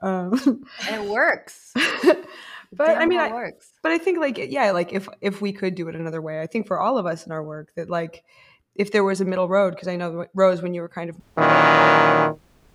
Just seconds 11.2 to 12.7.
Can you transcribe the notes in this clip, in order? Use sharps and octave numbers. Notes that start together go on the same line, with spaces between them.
A#2 D#3 E3 F#3 C#4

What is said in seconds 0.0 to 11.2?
Um, and it works. but Damn I mean, it works. but I think like yeah, like if if we could do it another way, I think for all of us in our work that like if there was a middle road, because I know Rose when you were kind of